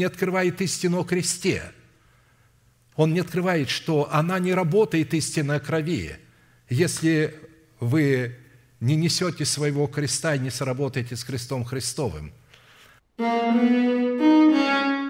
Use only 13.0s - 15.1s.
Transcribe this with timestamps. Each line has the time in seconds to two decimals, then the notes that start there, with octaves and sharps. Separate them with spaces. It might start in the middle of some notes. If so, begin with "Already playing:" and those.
13.20 A#3
13.53 B3
14.19 D#4
14.52 C#4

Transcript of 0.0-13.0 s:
открывает истину о кресте. Он не открывает, что она не работает истина о крови, если вы не несете своего креста и не сработаете с крестом Христовым.